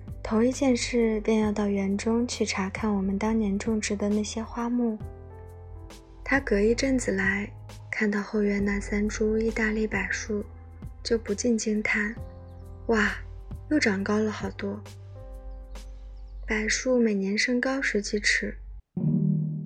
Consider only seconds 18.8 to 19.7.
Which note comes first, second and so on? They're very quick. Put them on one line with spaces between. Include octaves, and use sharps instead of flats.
F#3 A#3 D#3 G3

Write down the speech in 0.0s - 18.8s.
头一件事便要到园中去查看我们当年种植的那些花木。他隔一阵子来，看到后院那三株意大利柏树，就不禁惊叹：“哇，又长高了好多！”柏树每年升高十几尺，